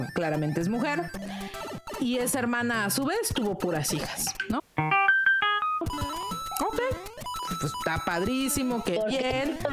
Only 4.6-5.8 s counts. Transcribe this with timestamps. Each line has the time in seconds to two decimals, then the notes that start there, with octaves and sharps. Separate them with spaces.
4.78 D#3
4.91 G4
5.08 G6
5.26 G6
5.42 G#4
5.62 D#6